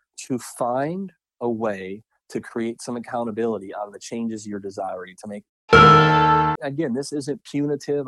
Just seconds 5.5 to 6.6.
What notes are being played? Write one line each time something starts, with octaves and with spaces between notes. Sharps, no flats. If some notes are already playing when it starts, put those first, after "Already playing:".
D#2 A4 A#4 E6 F6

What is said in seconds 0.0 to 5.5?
to find a way to create some accountability on the changes you're desiring to make.